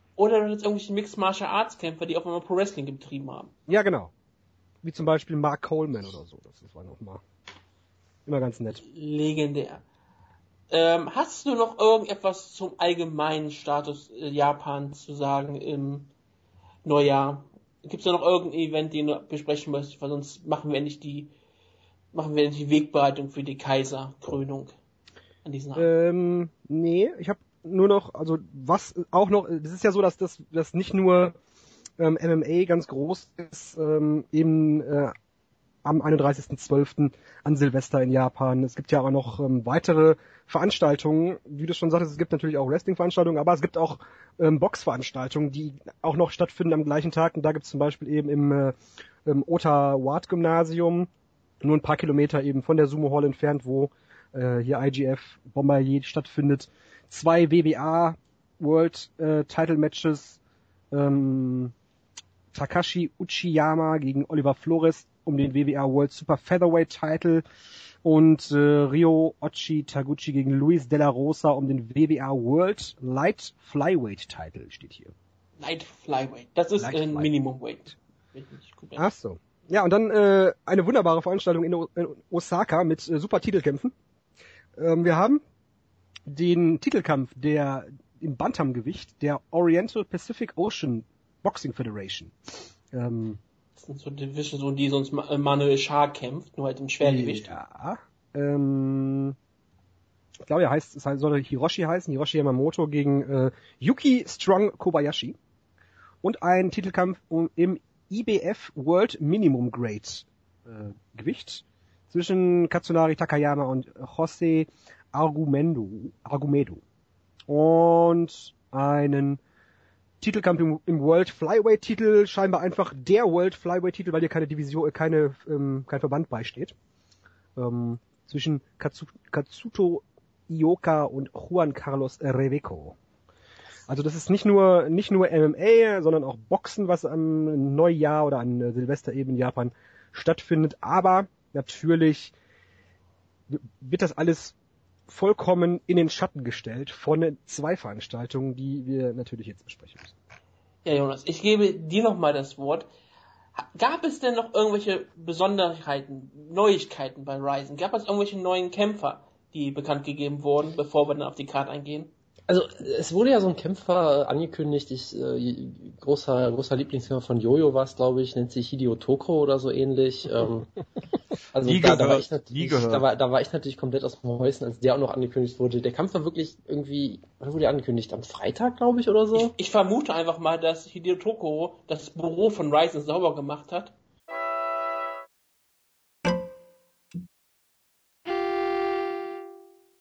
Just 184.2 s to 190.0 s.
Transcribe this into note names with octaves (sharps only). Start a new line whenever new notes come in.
E4 G4 B4 C#5 D#5 E5
D4 C5 B5
F4 G4